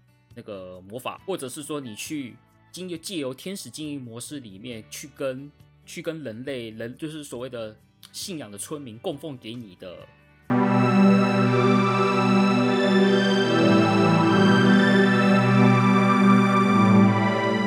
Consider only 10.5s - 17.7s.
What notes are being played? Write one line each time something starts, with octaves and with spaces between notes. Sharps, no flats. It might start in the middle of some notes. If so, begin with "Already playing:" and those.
Already playing: B2 G3
E6
B2 G3
D6
B2 G3 E6
B2 G3 A6
G6
A2 E3 G3 E6
B2 G3 G6
A6
B2 G3 E6
D6
B2 G3
A2 G3
B5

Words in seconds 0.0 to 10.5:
那个魔法，或者是说你去经借由天使经营模式里面去跟去跟人类人，就是所谓的信仰的村民供奉给你的